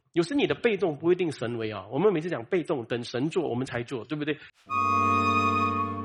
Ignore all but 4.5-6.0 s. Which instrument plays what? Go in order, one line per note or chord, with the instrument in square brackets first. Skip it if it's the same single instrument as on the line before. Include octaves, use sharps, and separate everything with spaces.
[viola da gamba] G2 A3 A#3 [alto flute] C#6 [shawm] D#6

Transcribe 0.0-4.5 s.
有时你的被动不一定神为啊。我们每次讲被动，等神做我们才做，对不对？